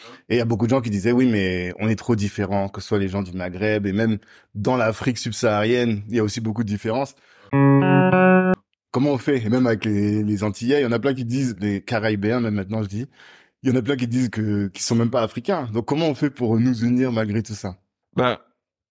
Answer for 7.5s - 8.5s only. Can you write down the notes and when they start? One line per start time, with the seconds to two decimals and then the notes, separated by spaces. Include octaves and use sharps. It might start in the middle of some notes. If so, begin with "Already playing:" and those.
7.53 C#3
7.82 F#3
8.12 F#3